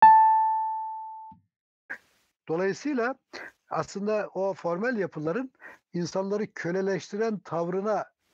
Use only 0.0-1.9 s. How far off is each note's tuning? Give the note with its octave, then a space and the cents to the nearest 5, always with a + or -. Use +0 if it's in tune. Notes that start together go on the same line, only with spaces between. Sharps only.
A5 +0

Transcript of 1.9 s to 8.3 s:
Dolayısıyla aslında o formel yapıların insanları köleleştiren tavrına